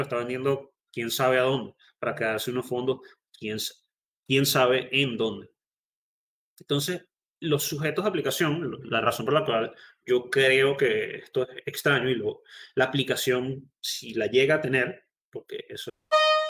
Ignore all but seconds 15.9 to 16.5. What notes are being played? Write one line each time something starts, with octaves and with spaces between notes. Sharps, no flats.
D#5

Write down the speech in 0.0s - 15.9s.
está vendiendo quién sabe a dónde, para quedarse unos fondos, quién, quién sabe en dónde. Entonces, los sujetos de aplicación, la razón por la cual yo creo que esto es extraño y luego la aplicación, si la llega a tener, porque eso